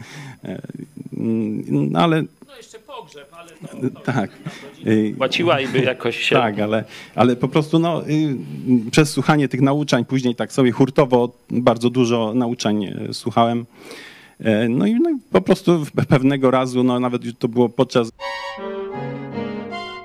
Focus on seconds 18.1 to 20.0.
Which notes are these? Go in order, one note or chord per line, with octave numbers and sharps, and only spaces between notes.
C#5 G5 A#5 B5 C#6
G3 A3
C#3 A#3 B3 G#4
G#2 G#3 A#3 D4
F#4 F5 C6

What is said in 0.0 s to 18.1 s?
E, No ale No jeszcze pogrzeb, ale tak. E, płaciła i by jakoś się... tak, ale, ale po prostu no, y, przez słuchanie tych nauczań, później tak sobie hurtowo bardzo dużo nauczań słuchałem. E, No i, no i po prostu w- pewnego razu, no nawet to było podczas